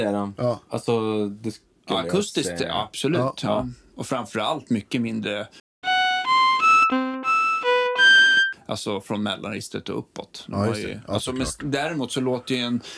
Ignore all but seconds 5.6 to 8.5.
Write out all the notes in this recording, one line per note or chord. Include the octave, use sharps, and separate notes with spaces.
F#5
C6
E6
C4
E6
B4
G6